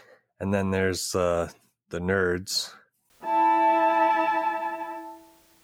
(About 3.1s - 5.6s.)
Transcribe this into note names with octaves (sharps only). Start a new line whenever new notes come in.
E4 A5